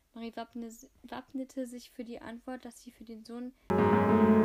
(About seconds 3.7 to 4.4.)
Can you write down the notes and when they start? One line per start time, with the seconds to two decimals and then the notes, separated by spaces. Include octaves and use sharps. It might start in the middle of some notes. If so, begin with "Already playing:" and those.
Already playing: F#2 G#3
3.78 G#2
3.93 F#2
4.08 G#2 A3